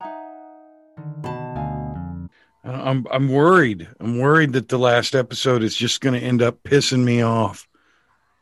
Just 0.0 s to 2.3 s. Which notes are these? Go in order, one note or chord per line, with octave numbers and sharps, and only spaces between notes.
D#4 E5 F#5 G#5 A#5 D#6
D3 D#3
B2 A5 B5
D2 D3 G#4 F5 G#5
F2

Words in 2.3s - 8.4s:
I'm I'm worried. I'm worried that the last episode is just going to end up pissing me off.